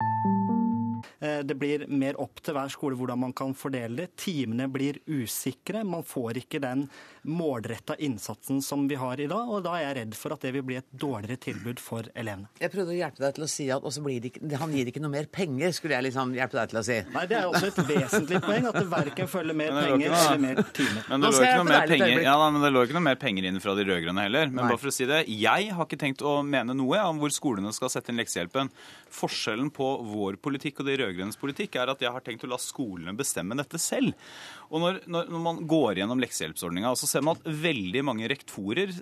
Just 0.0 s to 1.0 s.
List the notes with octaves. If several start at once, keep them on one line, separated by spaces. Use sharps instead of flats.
A2 A5
G3
A#3
A2